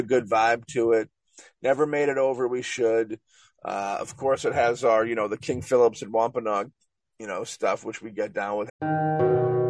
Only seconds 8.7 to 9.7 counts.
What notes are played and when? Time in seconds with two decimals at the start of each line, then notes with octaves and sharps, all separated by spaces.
8.82 D#3
9.19 B2